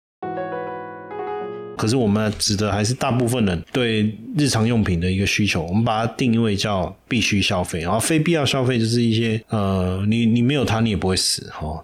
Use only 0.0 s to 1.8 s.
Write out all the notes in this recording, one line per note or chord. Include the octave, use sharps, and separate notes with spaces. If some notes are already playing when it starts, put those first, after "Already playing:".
G#2 E3 F#4
C#5
B4
B4
G#4
F#4
G#4
A#2 F#3